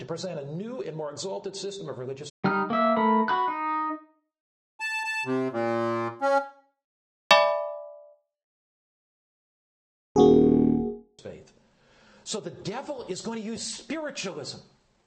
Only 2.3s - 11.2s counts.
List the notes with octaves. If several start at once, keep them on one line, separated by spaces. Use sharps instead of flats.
G3 D#4 F6
A#3 E5
A3 A#4 B5
F#4 B5 F#6
D#4
A5
A5
C3
A#2
C#4
D5 E5 G#5 B5 D6
D#1 A#3 F#4 G#4